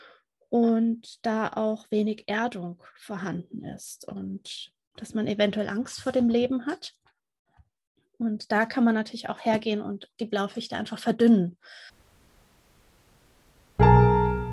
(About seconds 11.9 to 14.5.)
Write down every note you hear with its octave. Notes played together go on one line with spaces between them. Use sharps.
B1 G#4 A#4 A5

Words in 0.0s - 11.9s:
und da auch wenig Erdung vorhanden ist und dass man eventuell Angst vor dem Leben hat. Und da kann man natürlich auch hergehen und die Blaufichte einfach verdünnen